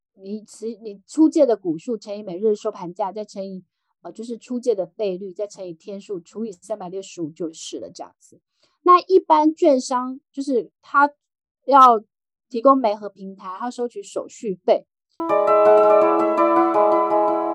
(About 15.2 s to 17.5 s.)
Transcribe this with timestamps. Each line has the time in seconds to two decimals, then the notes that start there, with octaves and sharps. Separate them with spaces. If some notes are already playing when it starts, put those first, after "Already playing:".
Already playing: E4
15.29 G#3 D5
15.47 G#3 E5
15.65 G#3 F#5
15.77 E5
15.83 G#3
15.90 D5
16.01 E4 C#5
16.19 A3 E5
16.37 E4 D5
16.56 E4 F#5
16.74 G#3
16.92 E4
17.10 G#3
17.28 E4